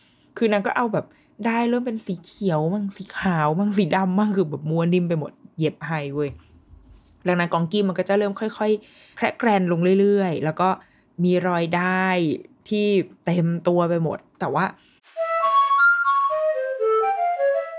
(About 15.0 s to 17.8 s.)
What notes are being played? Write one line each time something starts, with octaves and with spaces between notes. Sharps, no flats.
E5
C#6
F6
C#6
D#5
C5
A4
G5
F5
C#5
E5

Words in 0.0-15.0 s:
คือนางก็เอาแบบได้เริ่มเป็นสีเขียวมั่งสีขาวมั่งสีดำมั่งคือแบบมัวนิ่มไปหมดเย็บให้เว้ยดังนั้นกองกี้มันก็จะเริ่มค่อยๆแคร์แกรนลงเรื่อยๆ แล้วก็มีรอยได้ที่เต็มตัวไปหมด แต่ว่า